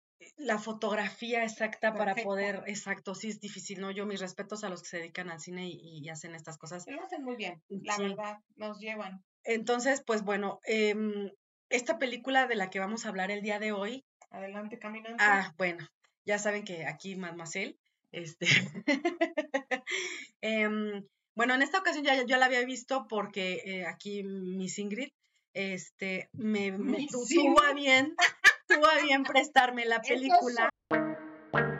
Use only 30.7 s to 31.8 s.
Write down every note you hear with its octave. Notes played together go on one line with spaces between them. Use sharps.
D#3 A3 D#4
D2 D3 G3 A#3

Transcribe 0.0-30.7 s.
la fotografía exacta para poder, exacto, sí es difícil, ¿no? Yo mis respetos a los que se dedican al cine y, y hacen estas cosas. Lo hacen muy bien, la Sí. verdad, nos llevan. Entonces, pues bueno, em, esta película de la que vamos a hablar el día de hoy, Adelante, caminante. ah, bueno, ya saben que aquí Mademoiselle, este, em, bueno, en esta ocasión ya yo la había visto porque eh, aquí Miss Ingrid, este, me, me a bien, tuvo a bien prestarme la Eso película.